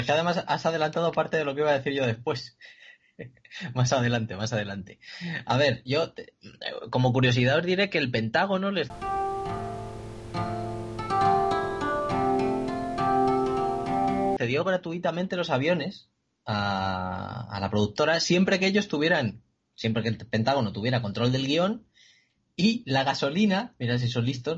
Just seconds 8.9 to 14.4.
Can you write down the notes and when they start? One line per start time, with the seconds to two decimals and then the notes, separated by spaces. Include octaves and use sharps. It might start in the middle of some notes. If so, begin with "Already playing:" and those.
Already playing: A2 F3 A4
9.01 G4
9.45 A2 F3
10.34 A2 F3
10.99 A4
11.10 G4
11.21 A2 F3 F4
11.51 E4
11.81 D4
12.09 C3 F3 G3
12.39 A3
12.68 F4
12.98 C3 F3 G4
13.27 A4
13.46 C4
13.57 A#3
13.86 C3 F3 G3
14.08 G3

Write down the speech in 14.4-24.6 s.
cedió gratuitamente los aviones a, a la productora siempre que ellos tuvieran, siempre que el Pentágono tuviera control del guion y la gasolina, mira si son listos,